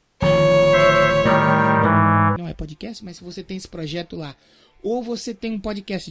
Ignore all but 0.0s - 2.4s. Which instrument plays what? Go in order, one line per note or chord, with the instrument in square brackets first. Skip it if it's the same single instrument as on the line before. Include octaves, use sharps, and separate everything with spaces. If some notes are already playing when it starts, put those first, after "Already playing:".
[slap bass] D1 D#3 F3 [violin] C#5
[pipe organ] C5 E5
[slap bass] A2 [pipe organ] D#3 G3
[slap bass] G#2 [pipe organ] E3